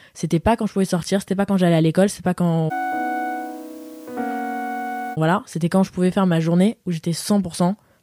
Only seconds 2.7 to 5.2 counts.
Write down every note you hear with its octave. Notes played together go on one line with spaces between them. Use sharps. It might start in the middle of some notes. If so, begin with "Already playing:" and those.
Already playing: C#4 E4 F#5
B3 D#4
B3
A#3 C#4 F#5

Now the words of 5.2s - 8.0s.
voilà, c'était quand je pouvais faire ma journée où j'étais 100%